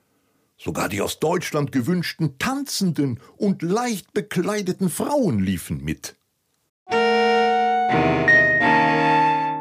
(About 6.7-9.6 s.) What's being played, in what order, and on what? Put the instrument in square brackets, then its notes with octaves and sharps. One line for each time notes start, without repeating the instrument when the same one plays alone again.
[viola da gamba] A3 A#4 [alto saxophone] F#5
[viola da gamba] E2 C3 D#3
[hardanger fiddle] D#5 [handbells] A#6
[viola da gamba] D#3 C#4 [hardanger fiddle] A#3 A5 [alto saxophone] F5
[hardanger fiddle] A5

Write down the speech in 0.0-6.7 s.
Sogar die aus Deutschland gewünschten tanzenden und leicht bekleideten Frauen liefen mit.